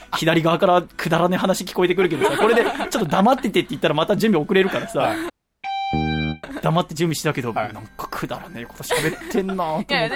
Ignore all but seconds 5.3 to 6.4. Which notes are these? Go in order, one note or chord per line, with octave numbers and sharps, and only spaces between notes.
G5
D#2